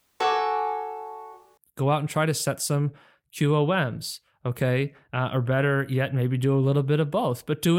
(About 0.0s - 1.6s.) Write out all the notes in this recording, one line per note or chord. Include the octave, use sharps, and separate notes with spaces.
F#4 A4 D5 G#5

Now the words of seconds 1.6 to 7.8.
go out and try to set some QOMs, okay, uh, or better yet, maybe do a little bit of both, but do